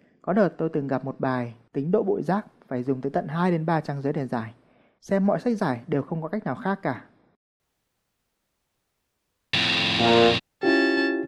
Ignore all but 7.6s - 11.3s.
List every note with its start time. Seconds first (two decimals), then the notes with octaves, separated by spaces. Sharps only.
9.54 F2 A2
9.99 A#2
10.63 C#4 E4 F4 G4 A5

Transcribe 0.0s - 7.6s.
có đợt tôi từng gặp một bài tính độ bội giác phải dùng tới tận 2 đến 3 trang giấy để giải. Xem mọi sách giải đều không có cách nào khác cả.